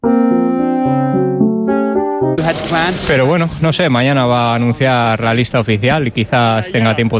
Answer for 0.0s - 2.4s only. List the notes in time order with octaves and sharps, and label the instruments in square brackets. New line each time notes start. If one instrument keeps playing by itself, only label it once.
[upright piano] A#3 [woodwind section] C4
[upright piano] F3
D4
C#3
F#3
A3
[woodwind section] C#4 [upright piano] G4
[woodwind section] D4 [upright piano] G4
[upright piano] C3 [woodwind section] D#4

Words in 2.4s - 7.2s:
Pero bueno, no sé, mañana va a anunciar la lista oficial y quizás tenga tiempo